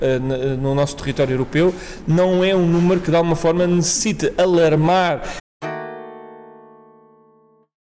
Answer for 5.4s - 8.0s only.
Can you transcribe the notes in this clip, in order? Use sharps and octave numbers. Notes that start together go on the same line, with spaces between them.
D#3 A3 A#3 F#4